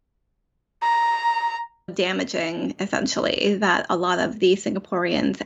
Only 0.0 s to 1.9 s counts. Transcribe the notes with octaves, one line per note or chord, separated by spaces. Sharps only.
A#5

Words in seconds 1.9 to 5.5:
damaging essentially that a lot of the Singaporeans